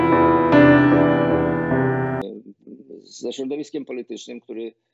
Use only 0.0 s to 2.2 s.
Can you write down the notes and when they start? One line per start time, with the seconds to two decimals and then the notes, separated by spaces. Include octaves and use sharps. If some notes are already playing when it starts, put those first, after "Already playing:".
Already playing: E2 C3 E4 F4
0.12 E2
0.52 C3 D4
0.92 E2
1.31 E2
1.71 C3